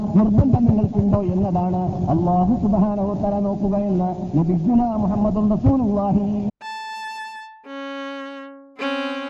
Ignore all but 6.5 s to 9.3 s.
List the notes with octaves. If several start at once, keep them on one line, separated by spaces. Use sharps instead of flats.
A5
C#4
C4 C#4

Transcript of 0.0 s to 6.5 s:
നിർബന്ധം നിങ്ങൾക്കുണ്ടോ എന്നതാണ് അള്ളാഹു സുബാനോത്തര നോക്കുക എന്ന് നബിജുന മുഹമ്മദ്